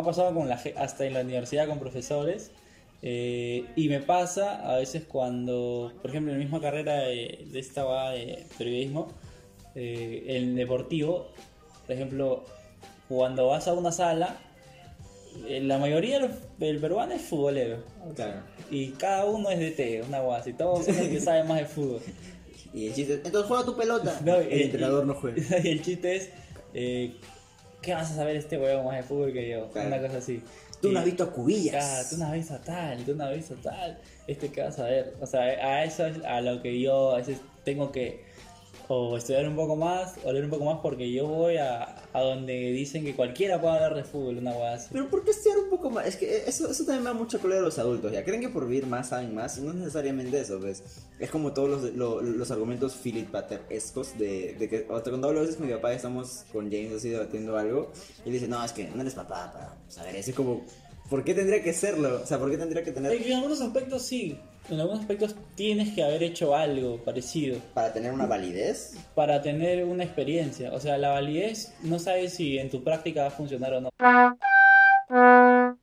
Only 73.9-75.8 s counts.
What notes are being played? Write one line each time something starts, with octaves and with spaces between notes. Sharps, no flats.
B3
G5
B3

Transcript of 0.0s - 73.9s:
Me ha pasado con la, hasta en la universidad con profesores. Eh, y me pasa a veces cuando, por ejemplo, en la misma carrera de, de esta va de periodismo, eh, el deportivo, por ejemplo, cuando vas a una sala, eh, la mayoría del, del peruano es futbolero. Claro. Y cada uno es de T, una guasa. Y todos son los que saben más de fútbol. Y el chiste, entonces juega tu pelota. No, el entrenador no juega. Y el chiste es, eh, ¿qué vas a saber este huevo más de fútbol que yo? Claro. Una cosa así. Tú no has visto a Cubillas. Claro, tú no has visto tal, tú no has visto tal. Este que vas a ver. O sea, a eso es a lo que yo a veces tengo que o estudiar un poco más, o leer un poco más porque yo voy a, a donde dicen que cualquiera puede hablar de fútbol, una hueá así. Pero ¿por qué estudiar un poco más? Es que eso, eso también me da mucho color a los adultos. ¿Ya creen que por vivir más saben más? No es necesariamente eso, ¿ves? Es como todos los, lo- los argumentos Philip Butter-escos de, de que hasta cuando hablo a veces con mi papá estamos con James así debatiendo algo y dice, no, es que no eres papá para saber. Es como, ¿por qué tendría que serlo? O sea, ¿por qué tendría que tener... En algunos aspectos sí, en algunos aspectos tienes que haber hecho algo parecido Para tener una validez? para tener una experiencia. O sea, la validez no sabes si en tu práctica va a funcionar o no.